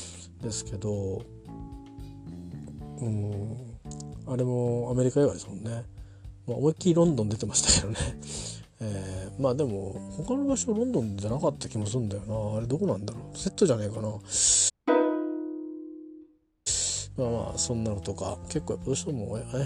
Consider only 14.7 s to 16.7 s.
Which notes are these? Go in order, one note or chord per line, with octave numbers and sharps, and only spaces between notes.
D#4 F4 B4 E5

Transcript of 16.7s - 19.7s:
まあまあそんなのとか結構やっぱどうしても、ね、